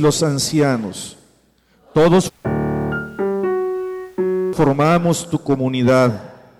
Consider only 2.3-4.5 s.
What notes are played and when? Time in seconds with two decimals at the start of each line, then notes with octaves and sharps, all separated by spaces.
2.45 D1
2.92 F6
3.19 G3
3.43 F#4
4.18 F#3